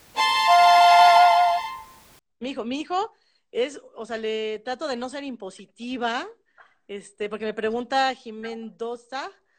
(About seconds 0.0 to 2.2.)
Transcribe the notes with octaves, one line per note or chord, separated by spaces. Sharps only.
A5 A#5 C6
F5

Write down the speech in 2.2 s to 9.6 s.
mi hijo. Mi hijo es, o sea, le trato de no ser impositiva, este, porque me pregunta Jimendoza,